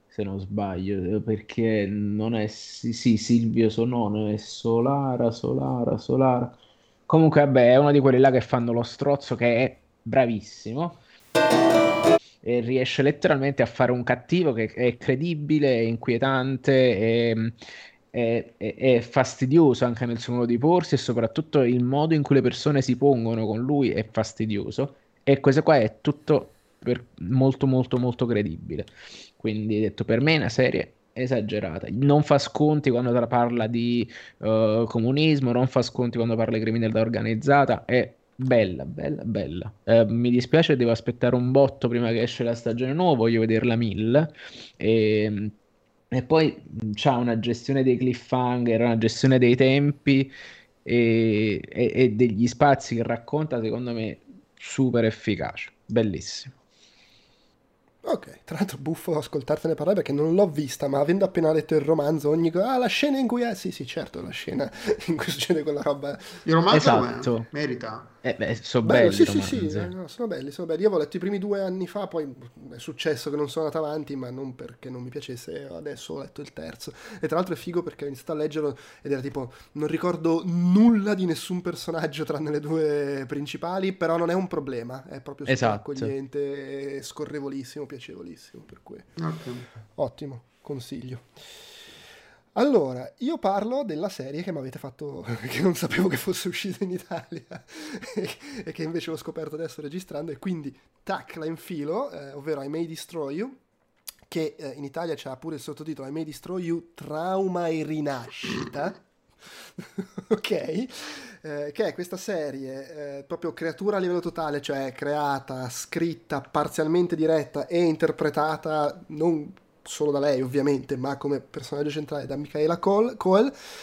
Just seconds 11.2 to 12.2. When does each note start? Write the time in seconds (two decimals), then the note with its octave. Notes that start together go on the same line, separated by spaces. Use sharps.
11.35 D4 C5 D#5
11.50 C3 E3 D#4 F#4 G4 D#5
11.70 G#2 E4 D5
12.03 E3 F3 E4 G#4 E5